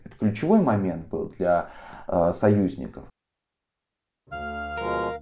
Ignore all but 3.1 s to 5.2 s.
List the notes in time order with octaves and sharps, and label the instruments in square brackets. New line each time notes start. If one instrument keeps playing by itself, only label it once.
[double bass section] D2 [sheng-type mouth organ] F5 F6
[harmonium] B2 F3 G#3 [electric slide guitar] A#4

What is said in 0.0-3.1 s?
Это ключевой момент был для э, союзников.